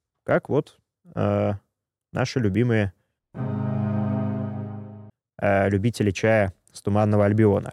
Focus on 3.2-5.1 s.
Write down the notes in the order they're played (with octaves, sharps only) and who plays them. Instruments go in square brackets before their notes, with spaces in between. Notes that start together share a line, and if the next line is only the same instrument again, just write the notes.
[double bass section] G#2 C3